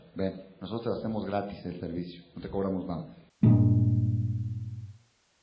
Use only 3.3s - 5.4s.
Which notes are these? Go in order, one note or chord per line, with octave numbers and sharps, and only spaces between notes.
G2 A#2 G#3